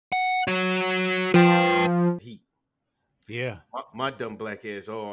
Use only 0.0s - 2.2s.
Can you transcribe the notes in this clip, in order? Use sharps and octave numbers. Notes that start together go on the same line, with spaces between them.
F#5
F#4 C#5
F3 B4 G5